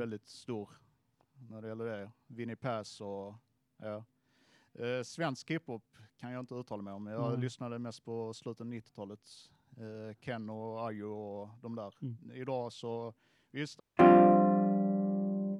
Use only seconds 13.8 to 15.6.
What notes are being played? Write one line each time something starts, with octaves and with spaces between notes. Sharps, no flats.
F3 G3 C4 D4 F4